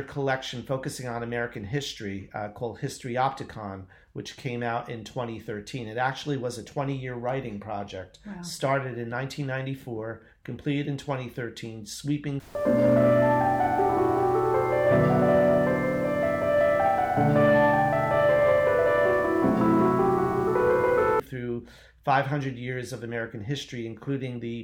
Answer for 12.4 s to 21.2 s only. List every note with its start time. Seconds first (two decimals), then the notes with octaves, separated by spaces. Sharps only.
12.55 D5
12.65 B2 A3 D4 C5
12.84 D5
12.97 E5
13.04 D5
13.22 A5
13.41 G5
13.60 F#5
13.78 G4
13.89 E4
13.97 F#4
14.17 G4
14.35 A4
14.54 C5
14.72 D5
14.87 D5
14.91 D3 F#3 B3 D4 E5
15.10 F#5
15.22 D5
15.28 E5
15.48 D5
15.67 C5
16.04 D5
16.23 E5
16.42 D5
16.61 E5
16.80 G5
16.98 F#5
17.17 D3 A3 D4 F#5
17.36 D5
17.54 A5
17.73 G5
17.93 E5
18.11 D5
18.29 C5
18.42 D5
18.48 C5
18.67 B4
18.79 E5
18.86 D5
19.05 F#4
19.24 E4
19.42 C3 F#3 A3 C4 F#4
19.61 E4
19.80 F#4
19.99 G4
20.18 F#4
20.36 G4
20.47 A4
20.55 B4
20.69 C5
20.84 B4
20.97 A4